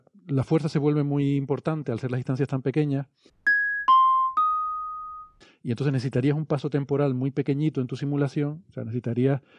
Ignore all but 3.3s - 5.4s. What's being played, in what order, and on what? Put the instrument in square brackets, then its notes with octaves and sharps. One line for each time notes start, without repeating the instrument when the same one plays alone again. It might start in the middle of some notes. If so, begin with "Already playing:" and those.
[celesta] G#6
C6
D#6